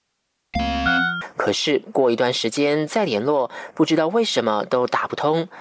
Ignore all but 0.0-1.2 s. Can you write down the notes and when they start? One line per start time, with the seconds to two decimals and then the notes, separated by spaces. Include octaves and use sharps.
0.55 C#2 A3 A#3 C4 F5
0.86 F3 F#5 F6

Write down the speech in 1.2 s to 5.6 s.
可是过一段时间再联络，不知道为什么都打不通。